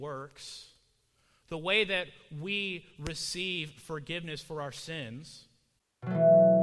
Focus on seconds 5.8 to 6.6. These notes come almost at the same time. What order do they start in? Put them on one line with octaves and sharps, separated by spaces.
B2 F#3 A3 E3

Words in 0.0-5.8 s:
works, the way that we receive forgiveness for our sins,